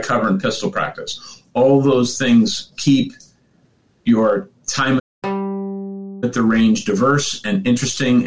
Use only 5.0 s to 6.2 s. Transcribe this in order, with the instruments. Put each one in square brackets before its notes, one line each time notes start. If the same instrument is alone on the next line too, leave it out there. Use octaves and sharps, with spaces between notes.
[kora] G3